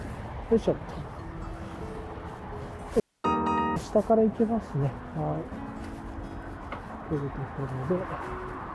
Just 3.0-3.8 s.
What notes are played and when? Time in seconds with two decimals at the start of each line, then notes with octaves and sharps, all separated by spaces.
3.24 F1 D#2 D#3 G3 A#3 A#5 D#6
3.46 A#5 D#6
3.57 A#5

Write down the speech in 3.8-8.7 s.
で、下から行けますね。はい。というところで、